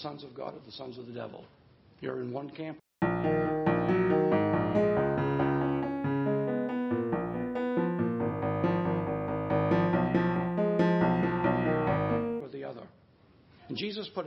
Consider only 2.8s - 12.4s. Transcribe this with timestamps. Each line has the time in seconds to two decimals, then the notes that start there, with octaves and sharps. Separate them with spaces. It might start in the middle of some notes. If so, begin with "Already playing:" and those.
3.02 A#1
3.24 D#3
3.45 D#3
3.66 A#1
3.89 F#3
4.10 D#3
4.32 G#2
4.53 A#1
4.75 G#3
4.97 C#2
5.18 C#3
5.39 C#2
5.61 C#4
5.83 C#4
6.04 C#3
6.26 G#3
6.47 B3
6.69 B3
6.91 A#2
7.12 A#1
7.34 B3
7.55 B3
7.77 F3
7.99 A#2
8.20 G#1
8.42 G#1
8.64 F3
8.85 G#1
9.06 G#1
9.28 G#1
9.50 G#1
9.71 F3
9.93 B1
10.14 F3
10.36 F3
10.57 G#3
10.79 F3
11.01 B1
11.23 F3
11.44 B1
11.65 D#3
11.87 G#1
12.09 A#3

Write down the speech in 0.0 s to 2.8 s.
sons of God or the sons of the devil. You're in one camp